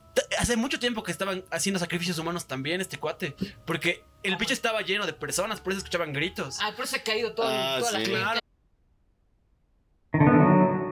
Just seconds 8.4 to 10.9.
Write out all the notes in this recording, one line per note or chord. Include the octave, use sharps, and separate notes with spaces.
D#3
D3
B3
E3
F#3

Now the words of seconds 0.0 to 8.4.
Hace mucho tiempo que estaban haciendo sacrificios humanos también este cuate. Porque el bicho estaba lleno de personas, por eso escuchaban gritos. Ah, por eso se ha caído todo, Ah, toda la gente Claro.